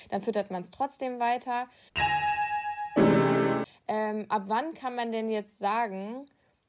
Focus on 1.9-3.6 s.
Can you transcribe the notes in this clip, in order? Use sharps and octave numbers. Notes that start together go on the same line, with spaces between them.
G#5 A#6 E7 F7
C3 E3 G#3 A3 C#4 D4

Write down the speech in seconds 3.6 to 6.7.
Ähm, ab wann kann man denn jetzt sagen,